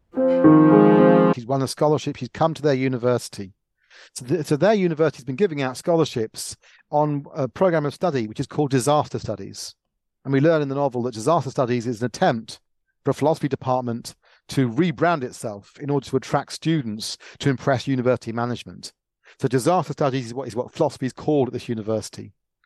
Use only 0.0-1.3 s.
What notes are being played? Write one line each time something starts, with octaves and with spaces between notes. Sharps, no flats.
F3 C4
D#3
G#3
C4